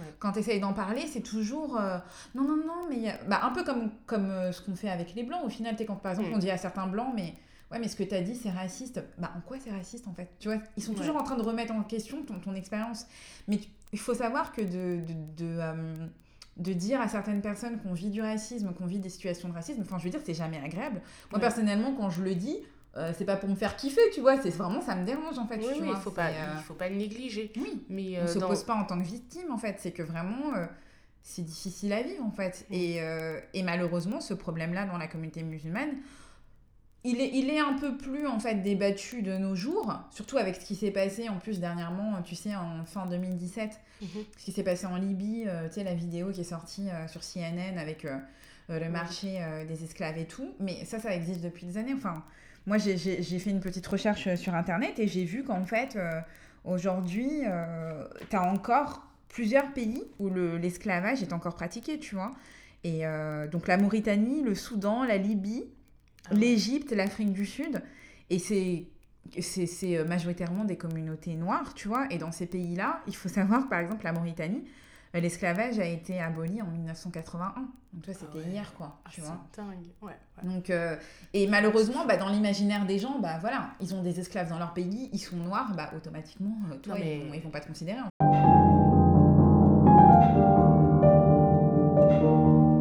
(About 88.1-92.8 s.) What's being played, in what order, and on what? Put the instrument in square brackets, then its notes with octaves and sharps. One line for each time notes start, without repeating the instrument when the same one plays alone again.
[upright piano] G1 G5
F2 D#3 G#3 G#5
G1
F2 D#3 G#3
G1
F2 D#3 G#3
G1
F2 D#3 G#3 G#5
G5
D#2 F5
D3 G3
D#2
D3 G3
D#2 D5
D3 G3
D#2
D3 G3
D#2 D5
D#3 A#3
D#2